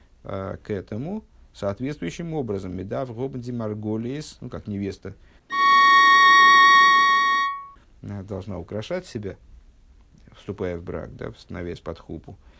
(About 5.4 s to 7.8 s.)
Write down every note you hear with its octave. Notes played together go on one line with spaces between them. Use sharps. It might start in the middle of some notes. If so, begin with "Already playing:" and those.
C#6 A#6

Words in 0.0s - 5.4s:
э, к этому соответствующим образом. Медав гобнди марголиес, ну, как невеста